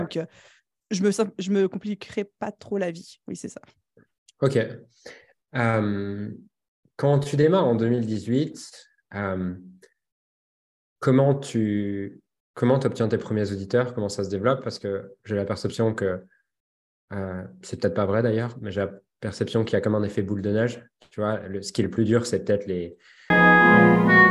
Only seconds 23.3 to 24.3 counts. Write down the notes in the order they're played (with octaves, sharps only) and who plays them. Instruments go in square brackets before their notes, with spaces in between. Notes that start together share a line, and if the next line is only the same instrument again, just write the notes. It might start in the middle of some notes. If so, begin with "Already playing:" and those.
Already playing: [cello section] F3 B3 D#4 [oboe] G#4
[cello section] A#2 F3 G#3 B3 F4
[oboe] F#4